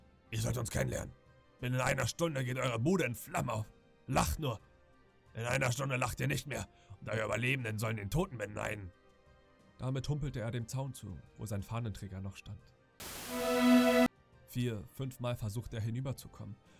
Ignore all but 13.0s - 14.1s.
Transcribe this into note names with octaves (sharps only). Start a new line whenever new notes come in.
B3 E5